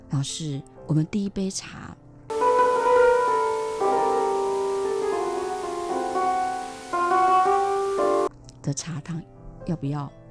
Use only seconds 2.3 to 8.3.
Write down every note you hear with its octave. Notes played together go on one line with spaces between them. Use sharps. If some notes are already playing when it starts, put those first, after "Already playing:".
Already playing: A#3 D4 A4
B4
B4
A#4
B4
A#4
A4
G#3 C4 E4 G4
A#4
A4
A#4
A4
G#4
F4
F#4
F#4
F4
A3 C4 E4 F#4
F#4
F4
F#4
F#4
G4
A3 D4 F4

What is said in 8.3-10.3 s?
的茶汤要不要